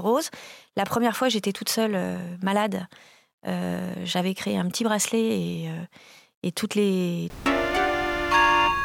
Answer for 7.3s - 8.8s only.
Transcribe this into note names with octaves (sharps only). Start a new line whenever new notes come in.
C#4 D4 F4 A#4 E5
G4 D5 F#5
A#5 C#6 G#6